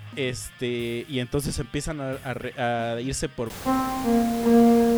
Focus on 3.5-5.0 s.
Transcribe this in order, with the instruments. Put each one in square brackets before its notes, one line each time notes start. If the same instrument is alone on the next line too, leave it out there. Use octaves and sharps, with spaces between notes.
[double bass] C4
A#3
A#3